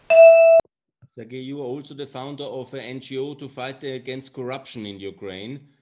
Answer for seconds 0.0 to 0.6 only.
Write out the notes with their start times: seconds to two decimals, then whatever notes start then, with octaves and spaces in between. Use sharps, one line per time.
0.10 E5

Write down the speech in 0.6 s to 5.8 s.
Sergey, you are also the founder of an NGO to fight against corruption in Ukraine